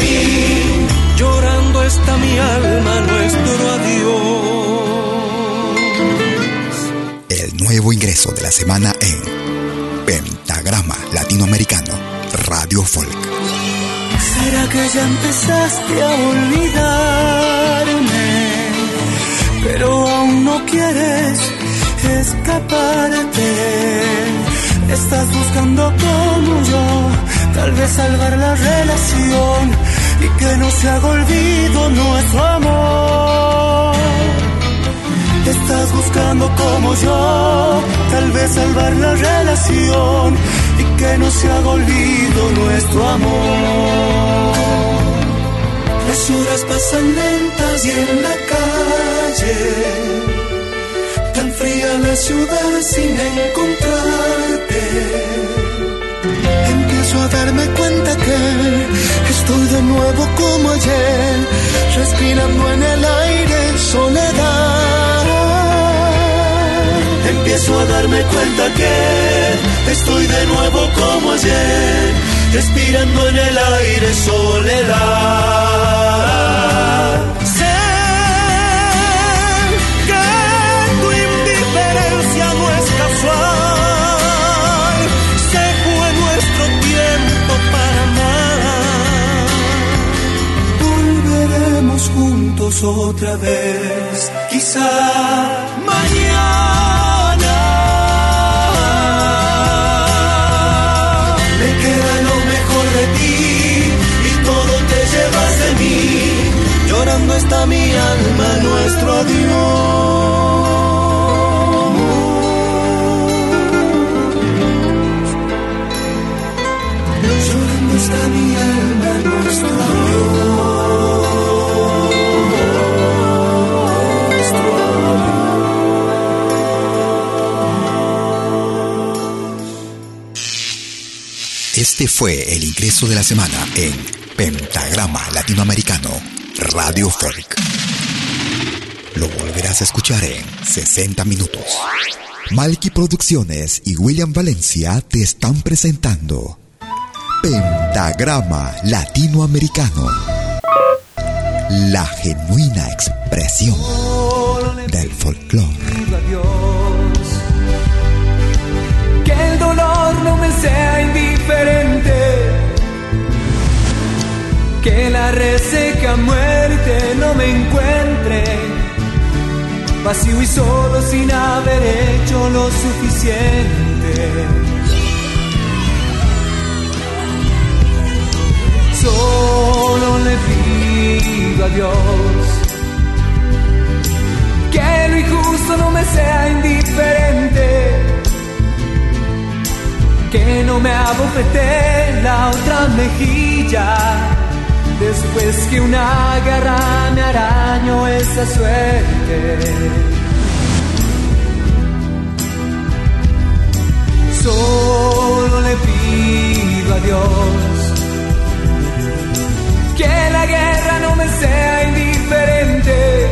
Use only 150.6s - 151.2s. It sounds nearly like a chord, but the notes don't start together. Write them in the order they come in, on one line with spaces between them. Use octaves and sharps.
E5 C#6 D#6 C#5 C5